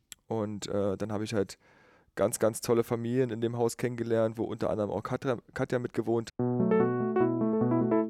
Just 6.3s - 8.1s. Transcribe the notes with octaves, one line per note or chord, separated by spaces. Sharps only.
B2
F#3 A3
A4
B2 F#4
A3
F#4
B2 E4
A3
A4
B2 F#4
E4
A3 F#4
E4 A4